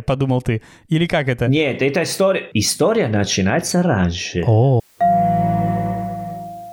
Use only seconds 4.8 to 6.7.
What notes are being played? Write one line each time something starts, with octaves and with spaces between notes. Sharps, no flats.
A1 E3 F#3 F5